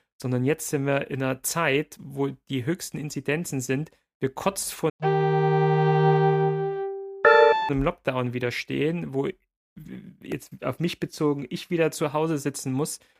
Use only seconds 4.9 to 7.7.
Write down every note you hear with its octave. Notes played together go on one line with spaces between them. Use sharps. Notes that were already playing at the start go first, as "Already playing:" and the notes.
D#3 G4
A4 A#4 D5 A5